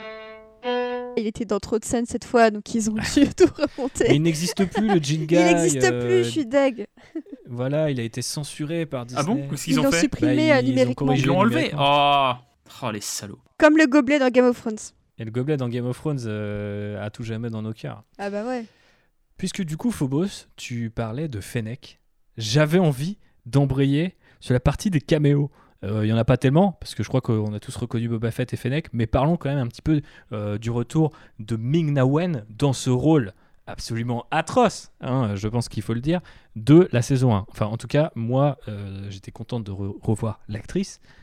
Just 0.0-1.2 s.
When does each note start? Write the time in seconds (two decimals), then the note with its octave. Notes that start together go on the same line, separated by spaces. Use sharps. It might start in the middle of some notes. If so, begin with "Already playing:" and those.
Already playing: A3
0.63 B3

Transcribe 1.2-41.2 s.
Il était dans trop de scènes cette fois, donc ils ont dû tout pas. Mais remonter. il n'existe plus, le Jingai. Il n'existe euh, plus, je suis deg. Voilà, il a été censuré par Disney. Ah bon Qu'est-ce Ils qu'ils ont l'ont fait supprimé Bah, euh, ils ont numériquement. corrigé. Ils l'ont enlevé. Oh Oh les salauds Comme le gobelet dans Game of Thrones. Et le gobelet dans Game of Thrones euh, à tout jamais dans nos cœurs. Ah bah ouais. Puisque du coup, Phobos, tu parlais de Fennec, j'avais envie d'embrayer sur la partie des caméos. Euh, Il y en a pas tellement, parce que je crois qu'on a tous reconnu Boba Fett et Fennec, mais parlons quand même un petit peu euh, du retour de Ming-Na Wen dans ce rôle absolument atroce, hein, je pense qu'il faut le dire, de la saison 1. Enfin, en tout cas, moi, euh, j'étais contente de re- revoir l'actrice,